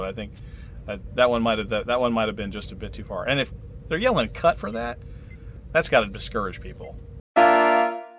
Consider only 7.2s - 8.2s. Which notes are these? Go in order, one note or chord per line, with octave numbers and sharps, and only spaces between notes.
A#3 D4 F4 E5